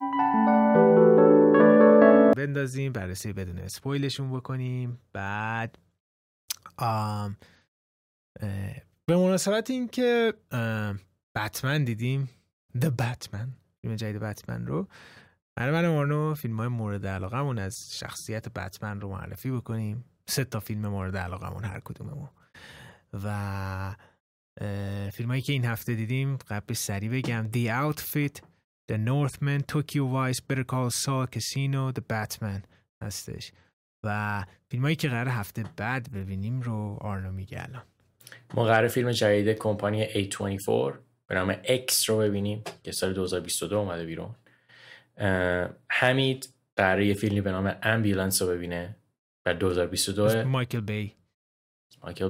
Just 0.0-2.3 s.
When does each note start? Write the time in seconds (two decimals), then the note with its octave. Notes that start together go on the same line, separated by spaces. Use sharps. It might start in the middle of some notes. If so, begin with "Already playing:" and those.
Already playing: C#4 G5 B5
0.13 B5
0.19 F#5 A5
0.34 A3
0.47 D5 F#5
0.75 E3 G4 B4
0.96 F#4 A4
1.17 D4 A4 C#5
1.54 C#5
1.59 A3 B4 D5
1.80 A4 C#5
2.02 C#4 C#5 E5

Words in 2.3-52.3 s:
بندازیم. بررسی بدون اسپویلشون بکنیم. بعد آم به مناسبت اینکه بتمن دیدیم. The Batman. فیلم جدید بتمن رو. برای من مارنو فیلم های مورد علاقمون از شخصیت بتمن رو معرفی بکنیم. سه تا فیلم مورد علاقمون هر کدوممون. و فیلم هایی که این هفته دیدیم قبل سریع بگم The Outfit The Northman Tokyo Vice Better Call Saul Casino The Batman هستش. و فیلم هایی که قرار هفته بعد ببینیم رو آرنا میگه الان. ما قرار فیلم جدید کمپانی A24 به نام X رو ببینیم که سال 2022 اومده بیرون. حمید قراره یه فیلمی به نام Ambulance رو ببینه در 2022 مایکل بی. مایکل